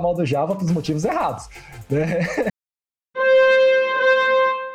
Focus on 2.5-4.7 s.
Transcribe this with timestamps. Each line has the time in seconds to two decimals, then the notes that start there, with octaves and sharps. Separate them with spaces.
3.19 C5
3.99 C5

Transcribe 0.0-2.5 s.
mal do Java pelos motivos errados. Né?